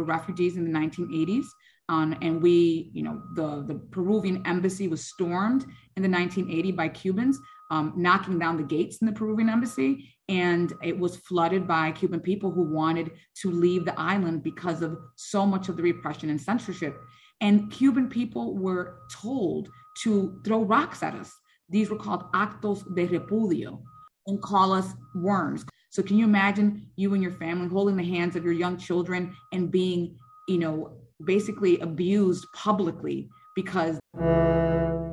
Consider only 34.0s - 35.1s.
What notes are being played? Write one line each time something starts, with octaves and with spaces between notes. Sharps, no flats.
C#2 E3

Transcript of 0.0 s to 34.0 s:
refugees in the 1980s. Um, and we, you know, the the Peruvian embassy was stormed in the 1980 by Cubans, um, knocking down the gates in the Peruvian embassy, and it was flooded by Cuban people who wanted to leave the island because of so much of the repression and censorship. And Cuban people were told to throw rocks at us. These were called actos de repudio and call us worms. So can you imagine you and your family holding the hands of your young children and being, you know, basically abused publicly because